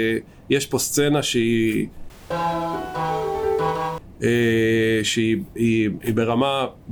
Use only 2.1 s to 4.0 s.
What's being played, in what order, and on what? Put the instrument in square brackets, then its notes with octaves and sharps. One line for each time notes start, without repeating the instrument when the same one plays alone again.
[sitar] E3 [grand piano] C5
[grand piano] E4
F#4
[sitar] D#3 [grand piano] B4
[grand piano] A4
G4
A4
G4
A4
[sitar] D#3 [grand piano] B4
[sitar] D#3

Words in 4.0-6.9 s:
אה, שהיא היא, היא ברמה,